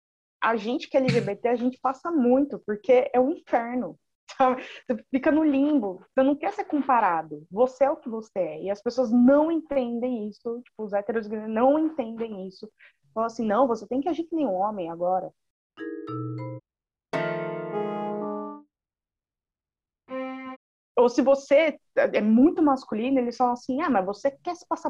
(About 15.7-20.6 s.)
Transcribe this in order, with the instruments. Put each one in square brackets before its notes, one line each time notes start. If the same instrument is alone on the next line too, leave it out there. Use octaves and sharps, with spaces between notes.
[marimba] D#4 E4 G#4 A#4
B2 D#4 A4 E6
C5 B5
[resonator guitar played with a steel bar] D#3 F3 A3
[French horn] G#3 [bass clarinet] G#4
[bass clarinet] D4
[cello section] C4